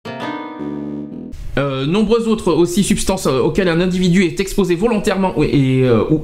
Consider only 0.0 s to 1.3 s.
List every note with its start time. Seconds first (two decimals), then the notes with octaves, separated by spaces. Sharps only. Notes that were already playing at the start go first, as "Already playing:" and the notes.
0.05 C3 A#3
0.20 B3 D4 D#4
0.58 D2
1.11 E1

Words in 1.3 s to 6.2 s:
euh, nombreuses autres aussi substances euh, auxquelles un individu est exposé volontairement et, euh, ou